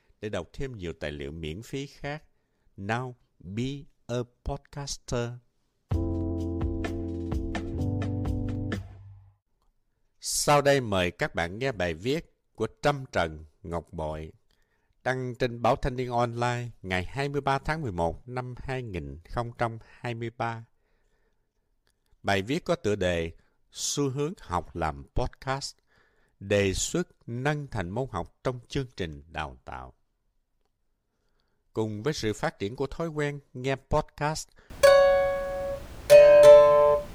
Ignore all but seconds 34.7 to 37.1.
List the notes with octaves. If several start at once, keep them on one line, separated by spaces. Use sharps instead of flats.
C#5 F#5
D3 D#4
D3 A4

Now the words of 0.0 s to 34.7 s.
để đọc thêm nhiều tài liệu miễn phí khác. Now be a podcaster. Sau đây mời các bạn nghe bài viết của Trâm Trần Ngọc Bội đăng trên báo Thanh niên Online ngày 23 tháng 11 năm 2023. Bài viết có tựa đề Xu hướng học làm podcast, đề xuất nâng thành môn học trong chương trình đào tạo. Cùng với sự phát triển của thói quen nghe podcast,